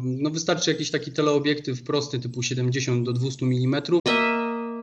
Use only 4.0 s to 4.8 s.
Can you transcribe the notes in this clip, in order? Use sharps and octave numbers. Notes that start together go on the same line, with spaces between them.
A#3 D#5 E5